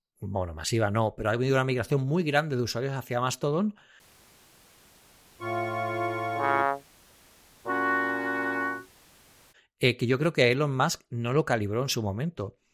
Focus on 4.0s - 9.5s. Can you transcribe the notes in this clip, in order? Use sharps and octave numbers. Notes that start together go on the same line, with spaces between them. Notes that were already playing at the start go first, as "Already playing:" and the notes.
A2 F4 C#6
C#3
A#2 C#4 F#4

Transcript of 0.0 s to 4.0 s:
bueno, masiva no, pero ha habido una migración muy grande de usuarios hacia Mastodon,